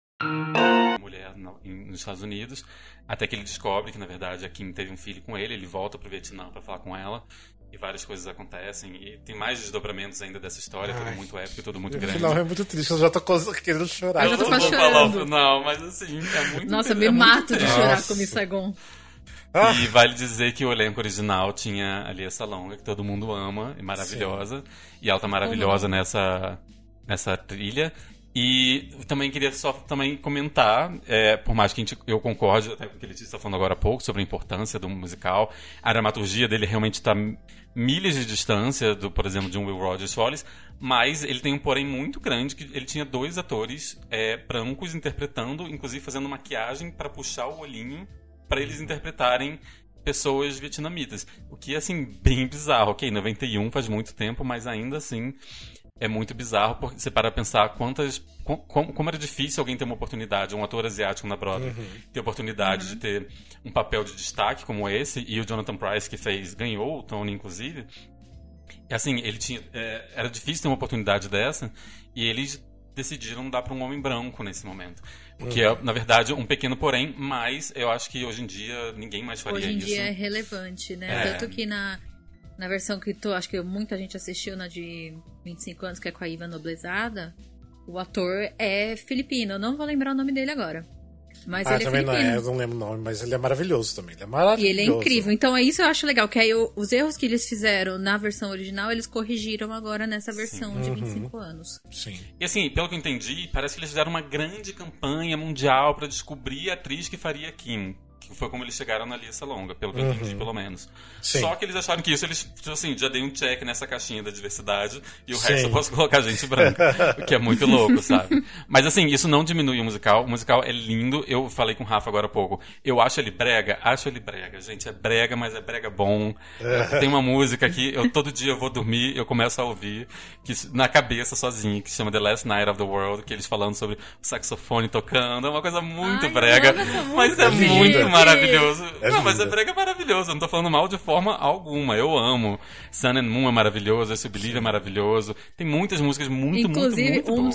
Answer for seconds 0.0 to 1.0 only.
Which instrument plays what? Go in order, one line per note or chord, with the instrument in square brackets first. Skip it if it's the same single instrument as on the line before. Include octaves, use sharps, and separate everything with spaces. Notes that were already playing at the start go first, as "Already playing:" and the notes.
[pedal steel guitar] D#3 E6 F6
[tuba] A#3 [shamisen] E4 C5 [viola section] F4 F#5 [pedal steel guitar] A5 A#5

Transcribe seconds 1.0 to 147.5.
mulher no, em, nos Estados Unidos. Até que ele descobre que, na verdade, a Kim teve um filho com ele. Ele volta pro Vietnã para falar com ela. E várias coisas acontecem. E tem mais desdobramentos ainda dessa história. Tudo Ai. muito épico, tudo muito O grande. final é muito triste, eu já tô querendo chorar. Eu já tô não vou falar o chorando. final, mas assim, é muito Nossa, é me muito mato de triste. chorar Nossa. com Miss Saigon. Ah. E vale dizer que o elenco original tinha ali essa longa que todo mundo ama, é maravilhosa. E ela tá maravilhosa nessa, nessa trilha. E também queria só também comentar, é, por mais que gente- eu concorde até com o que ele está falando agora há pouco sobre a importância do musical, a dramaturgia dele realmente está milhas de distância do, por exemplo, de um Will Rogers Follies, mas ele tem um porém muito grande que ele tinha dois atores é, brancos interpretando, inclusive fazendo maquiagem para puxar o olhinho para eles interpretarem pessoas vietnamitas. O que é, assim, bem bizarro. Ok, 91 faz muito tempo, mas ainda assim é muito bizarro porque você para pensar quantas. com- com- como era difícil alguém ter uma oportunidade, um ator asiático na Broadway, ter a oportunidade de ter um papel de destaque como esse, e o Jonathan Price que fez, ganhou o Tony, inclusive. E assim, ele tinha. é, era difícil ter uma oportunidade dessa, e eles decidiram dar para um homem branco nesse momento. O que é, na verdade, um pequeno porém, mas eu acho que hoje em dia ninguém mais faria Hoje em isso. dia é relevante, né? É. Tanto que na, na versão que tô, acho que muita gente assistiu, na de 25 anos, que é com a Iva Noblezada, o ator é filipino. Eu não vou lembrar o nome dele agora. Mas Ah, ele é também não filipino. é, eu não lembro o nome, mas ele é maravilhoso também. Ele é maravilhoso. E ele é incrível. Então é isso eu acho legal, que aí o- os erros que eles fizeram na versão original, eles corrigiram agora nessa versão de 25 anos. Sim. E assim, pelo que eu entendi, parece que eles fizeram uma grande campanha mundial pra descobrir a atriz que faria Kim. Foi como eles chegaram na lista longa, pelo que eu entendi, pelo menos. Sim. Só que eles acharam que isso, eles, tipo assim, já dei um check nessa caixinha da diversidade e o Sim. resto eu posso colocar gente branca. o que é muito louco, sabe? Mas assim, isso não diminui o musical. O musical é lindo. Eu falei com o Rafa agora há pouco. Eu acho ele brega? Acho ele brega, gente. É brega, mas é brega bom. Tem uma música que eu todo dia eu vou dormir, eu começo a ouvir, que, na cabeça sozinho, que se chama The Last Night of the World, que eles falando sobre o saxofone tocando. É uma coisa muito Ai, brega. Mas é muito gente. Maravilhoso. É não, mas é linda. brega maravilhoso. Eu não tô falando mal de forma alguma. Eu amo. Sun and Moon é maravilhoso, Esse Believe é maravilhoso. Tem muitas músicas muito, Inclusive, muito, muito um boas.